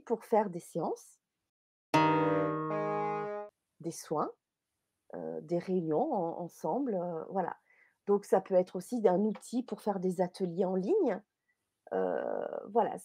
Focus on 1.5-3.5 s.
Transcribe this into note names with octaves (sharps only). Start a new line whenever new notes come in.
G2 D#3
G#3